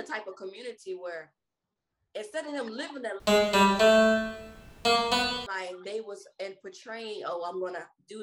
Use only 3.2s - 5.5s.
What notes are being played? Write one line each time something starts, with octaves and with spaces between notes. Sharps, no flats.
G#3
G3
A3
A#3
B3